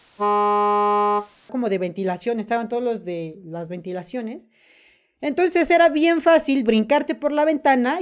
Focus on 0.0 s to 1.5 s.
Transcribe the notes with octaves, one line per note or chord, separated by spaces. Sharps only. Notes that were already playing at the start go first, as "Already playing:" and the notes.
G#3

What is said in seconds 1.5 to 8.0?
como de ventilación, estaban todos los de las ventilaciones. Entonces era bien fácil brincarte por la ventana